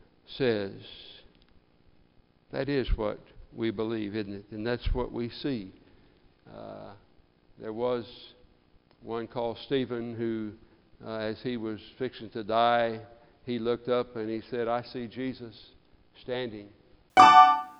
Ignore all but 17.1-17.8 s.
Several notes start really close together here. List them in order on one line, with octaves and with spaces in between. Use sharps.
F#5 D6 A5